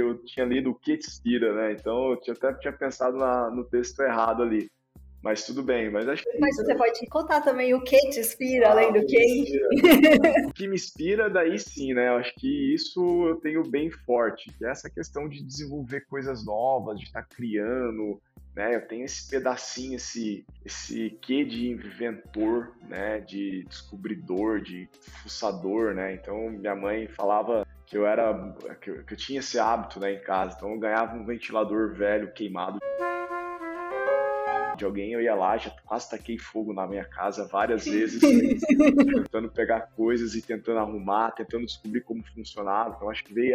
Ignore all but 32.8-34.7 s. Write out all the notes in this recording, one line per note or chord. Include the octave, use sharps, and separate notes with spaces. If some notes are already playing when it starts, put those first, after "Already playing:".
Already playing: C#5
F4
F4
E4
F4
G4 C5
G#4 C#5
G5
G#5